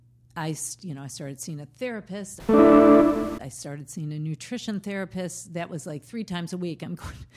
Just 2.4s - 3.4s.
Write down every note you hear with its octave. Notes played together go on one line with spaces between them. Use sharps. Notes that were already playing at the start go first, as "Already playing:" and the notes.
A3 D4 E4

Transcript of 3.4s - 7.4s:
I started seeing a nutrition therapist. That was like three times a week. I'm going,